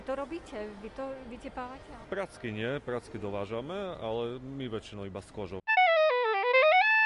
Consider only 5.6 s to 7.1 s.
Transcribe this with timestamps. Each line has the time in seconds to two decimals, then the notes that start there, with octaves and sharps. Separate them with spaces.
5.68 A5
5.77 F#5
5.87 E5
5.96 D#5
6.10 B4
6.25 A4
6.34 G4
6.44 B4
6.53 C5
6.63 D#5
6.72 F#5
6.82 A5